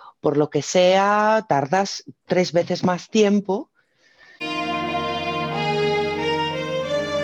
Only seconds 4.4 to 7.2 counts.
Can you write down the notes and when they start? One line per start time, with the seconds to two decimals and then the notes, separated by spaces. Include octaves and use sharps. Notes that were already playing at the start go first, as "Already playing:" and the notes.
Already playing: F2 D#3 A#3 D#4 F4
4.85 F4
5.52 G#4
6.20 A#4
6.52 C5
6.85 F2 D#3 G#3 D4 D5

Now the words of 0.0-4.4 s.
por lo que sea, tardas tres veces más tiempo